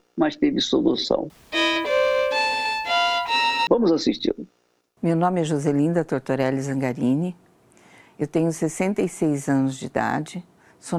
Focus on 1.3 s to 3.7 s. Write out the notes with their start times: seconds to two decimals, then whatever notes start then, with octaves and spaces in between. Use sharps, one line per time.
1.53 E4 D#5
1.87 C5 D5
2.32 A5
2.86 F5 B5
3.28 A#5 E6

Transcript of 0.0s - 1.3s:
mas teve solução.